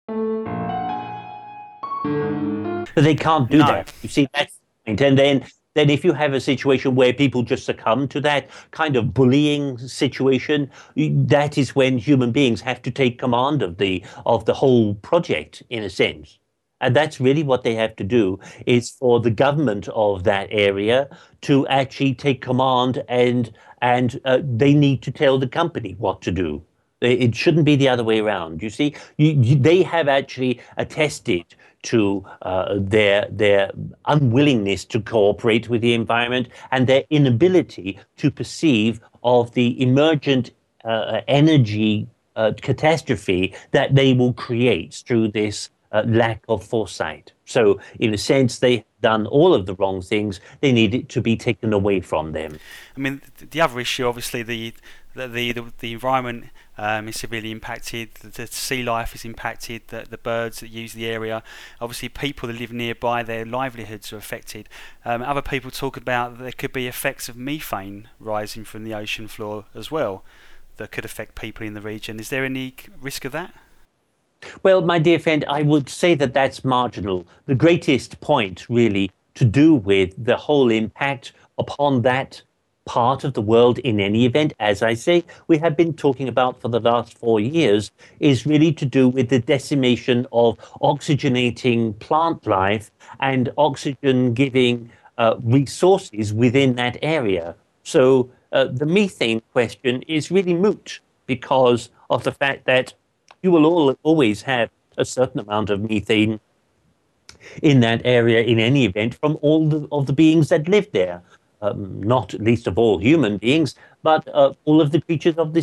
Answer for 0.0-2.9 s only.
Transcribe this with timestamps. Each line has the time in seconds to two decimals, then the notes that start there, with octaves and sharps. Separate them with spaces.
0.08 A3
0.46 A#1
0.69 F#5
0.89 G#5
1.83 C#6
2.04 D3
2.21 G#2
2.64 F4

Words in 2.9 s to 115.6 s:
But they can't do no. that. You see, that's. And then then if you have a situation where people just succumb to that kind of bullying situation, that is when human beings have to take command of the of the whole project in a sense. And that's really what they have to do is for the government of that area to actually take command and and uh, they need to tell the company what to do. It shouldn't be the other way around. You see, you, you, they have actually attested to uh, their their unwillingness to cooperate with the environment and their inability to perceive of the emergent uh, energy uh, catastrophe that they will create through this uh, lack of foresight. So, in a sense, they've done all of the wrong things. They need it to be taken away from them. I mean, the other issue, obviously, the the the, the environment um, is severely impacted. The, the, sea life is impacted. The, the birds that use the area, obviously, people that live nearby, their livelihoods are affected. Um, other people talk about there could be effects of methane rising from the ocean floor as well that could affect people in the region. Is there any risk of that? Well, my dear friend, I would say that that's marginal. The greatest point, really, to do with the whole impact upon that part of the world in any event, as I say, we have been talking about for the last four years, is really to do with the decimation of oxygenating plant life and oxygen giving uh, resources within that area. So uh, the methane question is really moot because of the fact that you will all, always have a certain amount of methane in that area in any event from all the, of the beings that live there. Um, not least of all human beings, but uh, all of the creatures of the